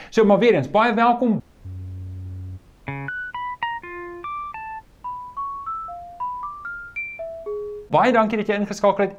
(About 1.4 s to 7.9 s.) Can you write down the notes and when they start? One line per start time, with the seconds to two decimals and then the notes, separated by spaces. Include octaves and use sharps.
1.64 F#2
2.88 C#3
3.08 F#6
3.34 B5
3.63 A#5
3.83 F4
4.24 D6
4.54 A5
5.04 B5
5.37 C#6
5.66 E6
5.88 F5
6.20 B5
6.43 D6
6.65 F6
6.96 D7
7.19 E5
7.46 G#4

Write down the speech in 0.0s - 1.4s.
So maar weer eens, baie welkom.